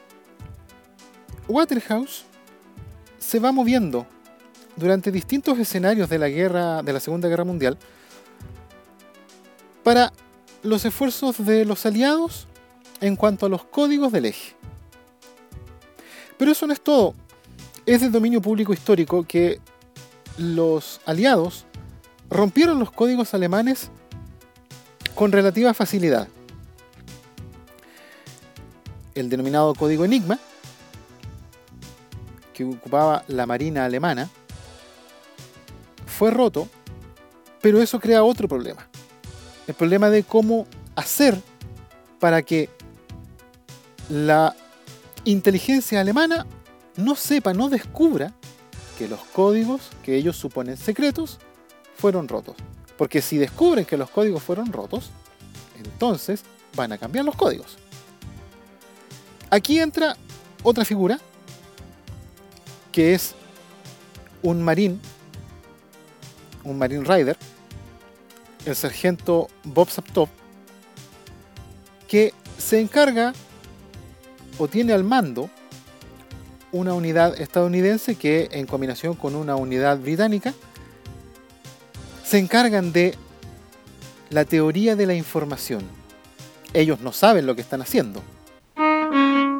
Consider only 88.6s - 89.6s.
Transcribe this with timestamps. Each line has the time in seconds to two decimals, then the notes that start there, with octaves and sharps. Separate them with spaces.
88.77 D#4
89.13 C#4